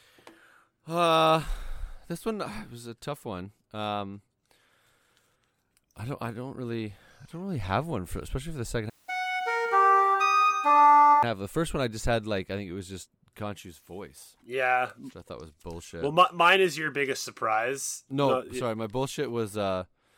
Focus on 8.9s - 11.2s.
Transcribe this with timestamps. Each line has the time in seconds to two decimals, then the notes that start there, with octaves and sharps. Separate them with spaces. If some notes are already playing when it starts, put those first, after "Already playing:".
9.09 F#5
9.47 A#4
9.72 G4
10.20 D#6
10.65 D4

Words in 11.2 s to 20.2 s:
half. The first one I just had like I think it was just Khonshu's voice, yeah. which I thought was bullshit. Well, mi- mine is your biggest surprise. no, y- sorry, my bullshit was uh